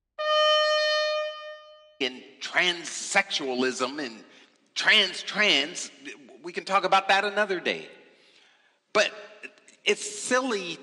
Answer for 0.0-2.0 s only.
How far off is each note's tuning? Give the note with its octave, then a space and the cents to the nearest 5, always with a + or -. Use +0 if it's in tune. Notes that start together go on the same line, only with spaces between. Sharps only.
D#5 -35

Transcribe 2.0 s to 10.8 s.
and transsexualism and trans trans. We can talk about that another day. But it's silly